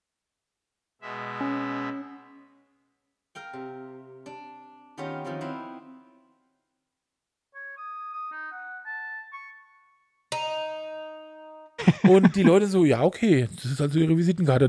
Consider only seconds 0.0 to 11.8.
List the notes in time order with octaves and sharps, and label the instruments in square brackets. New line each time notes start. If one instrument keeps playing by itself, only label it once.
[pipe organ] B2 G#3 E5
[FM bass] C#4
[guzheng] A#4 F5 G5
C3
D4
D#3 B3 C#4 F4 G4 A#4
D#3 F3 F#3 C4 C#4
C4 D#4 E4 B4 C5
[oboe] C#5
D#6
D#6
D#4
F#5
A5
C#6
[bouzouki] D#4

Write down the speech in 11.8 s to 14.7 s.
Und die Leute so, ja, okay, das ist also ihre Visitenkarte.